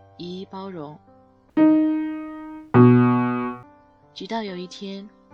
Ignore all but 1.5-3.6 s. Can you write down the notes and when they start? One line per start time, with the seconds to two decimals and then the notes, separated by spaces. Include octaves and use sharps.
1.57 D#4
2.74 B2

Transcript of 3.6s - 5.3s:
直到有一天，